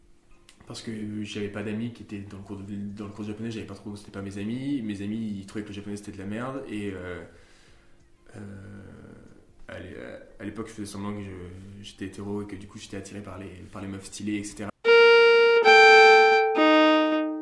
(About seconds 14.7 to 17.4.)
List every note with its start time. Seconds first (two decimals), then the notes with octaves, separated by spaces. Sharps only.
14.86 A#4
15.64 A4 G5
16.56 D#4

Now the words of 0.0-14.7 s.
Parce que j'avais pas d'amis qui étaient dans le cours de, dans le cours de japonais, j'avais pas trop, c'était pas mes amis. Mes amis, ils trouvaient que le japonais c'était de la merde. Et euh, euh, à l'é- à l'époque, je faisais semblant que j'étais hétéro et que du coup j'étais attiré par les, par les meufs stylées, etc.